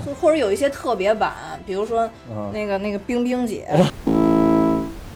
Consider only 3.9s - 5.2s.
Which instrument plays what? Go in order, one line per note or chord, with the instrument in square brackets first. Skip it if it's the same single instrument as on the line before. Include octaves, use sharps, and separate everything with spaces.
[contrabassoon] A1 [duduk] E4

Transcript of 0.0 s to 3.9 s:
或者有一些特别版，比如说嗯。那个那个冰冰姐，